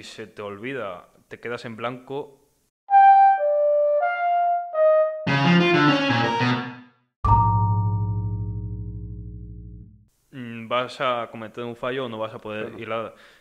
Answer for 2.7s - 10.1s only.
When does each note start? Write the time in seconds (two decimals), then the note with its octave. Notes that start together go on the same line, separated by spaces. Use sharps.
2.91 G5
3.39 D5
4.01 F5
4.74 D#5
5.27 C#3
5.45 F3
5.60 F4
5.74 D3
5.88 C#4
6.09 A#2
6.24 A#4
6.40 B2
7.25 A#1 G#2 A#5 D6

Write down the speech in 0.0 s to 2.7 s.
se te olvida, te quedas en blanco,